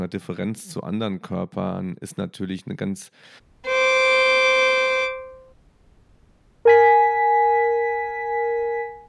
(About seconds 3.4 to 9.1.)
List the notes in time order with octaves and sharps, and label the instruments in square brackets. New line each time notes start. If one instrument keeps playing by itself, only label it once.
[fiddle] C5 D6
[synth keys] A#4 G#5 B6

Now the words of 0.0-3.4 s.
eine Differenz zu anderen Körpern, ist natürlich eine ganz